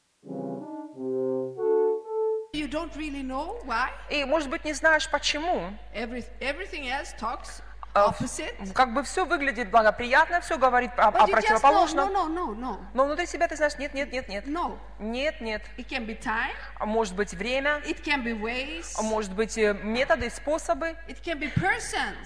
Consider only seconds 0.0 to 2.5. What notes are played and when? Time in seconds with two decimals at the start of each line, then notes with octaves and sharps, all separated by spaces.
0.25 C#3 E3 F3 G3 C4
0.59 D4 D#4
0.95 C3
1.57 D4 F#4 A4
2.04 A4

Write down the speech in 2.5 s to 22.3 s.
you don't really know why. И, может быть, не знаешь почему. Every, everything else talks. Как бы все выглядит благоприятно, все говорит о, о противоположном. no, no, no, Но внутри себя ты знаешь, нет, нет, нет, нет. no. Нет, нет. It can be time, А Может быть время, it can be ways, а может быть э, методы, способы, it can be persons.